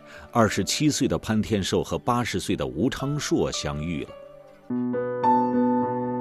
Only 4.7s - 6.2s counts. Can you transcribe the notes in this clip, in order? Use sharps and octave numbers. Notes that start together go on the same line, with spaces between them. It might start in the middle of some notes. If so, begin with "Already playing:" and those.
Already playing: B2
B3
B2 A5
B3
B2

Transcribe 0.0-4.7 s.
二十七岁的潘天寿和八十岁的吴昌硕相遇了。